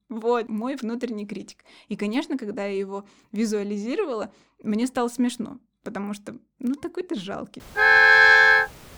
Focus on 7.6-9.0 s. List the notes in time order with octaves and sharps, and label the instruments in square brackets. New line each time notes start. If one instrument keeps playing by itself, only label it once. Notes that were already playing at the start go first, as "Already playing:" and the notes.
[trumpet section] A4 C5 G5 G#5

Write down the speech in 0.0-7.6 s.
Вот мой внутренний критик. И, конечно, когда я его визуализировала, мне стало смешно, потому что, ну, такой ты жалкий,